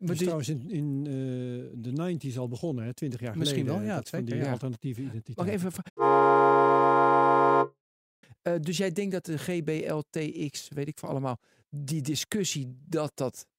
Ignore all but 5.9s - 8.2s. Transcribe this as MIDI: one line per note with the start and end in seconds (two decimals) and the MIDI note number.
5.99 7.61 49
5.99 7.61 65
5.99 7.61 68
5.99 7.61 70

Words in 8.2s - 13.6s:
eh, dus jij denkt dat de GBLTX, weet ik voor allemaal, die discussie dat dat